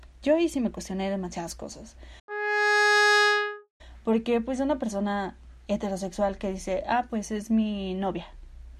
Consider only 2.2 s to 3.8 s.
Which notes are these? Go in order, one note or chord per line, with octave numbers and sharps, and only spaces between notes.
G#4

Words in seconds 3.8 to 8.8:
Porque pues una persona heterosexual que dice, ah, pues es mi novia,